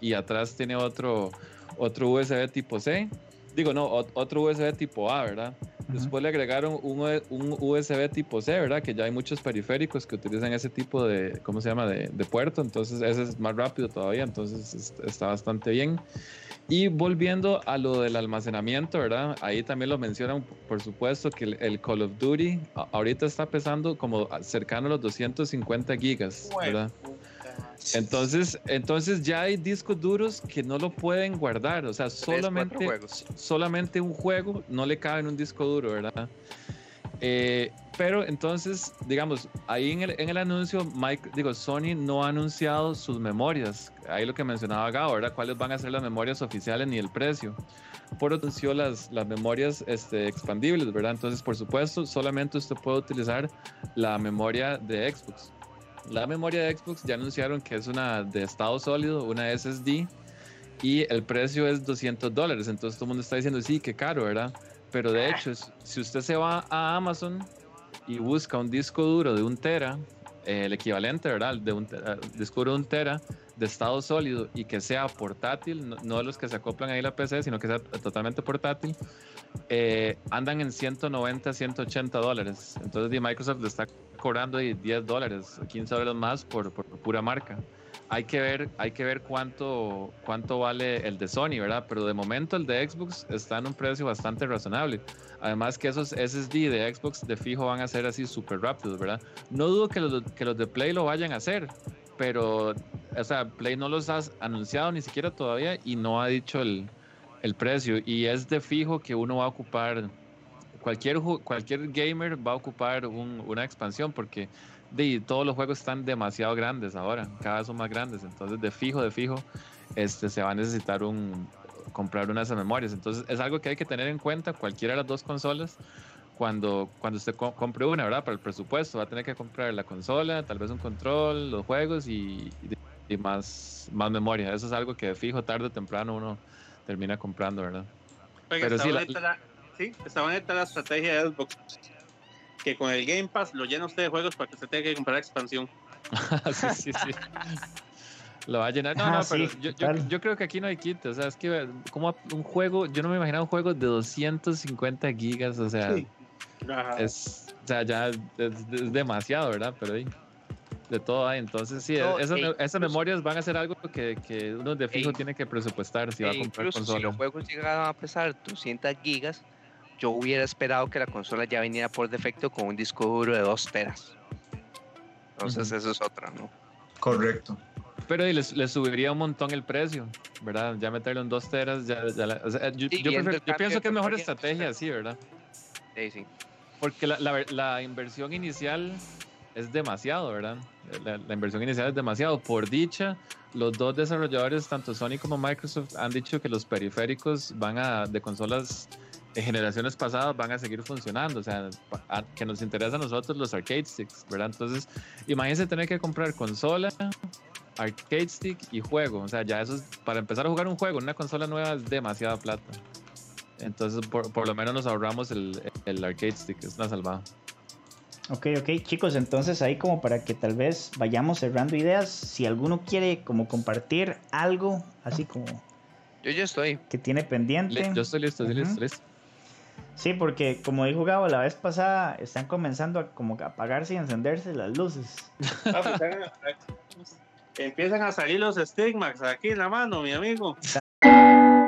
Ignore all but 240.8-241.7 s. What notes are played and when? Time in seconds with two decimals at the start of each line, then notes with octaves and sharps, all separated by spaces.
241.02 B3 D4 G#5 B6 C7